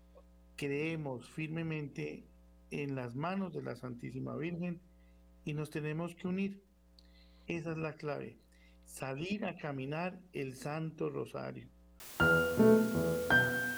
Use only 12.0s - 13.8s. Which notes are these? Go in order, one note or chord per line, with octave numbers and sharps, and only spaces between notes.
E2 F6
B2 A3
E2
B2 G6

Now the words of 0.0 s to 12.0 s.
Creemos firmemente en las manos de la Santísima Virgen y nos tenemos que unir. Esa es la clave. Salir a caminar el Santo Rosario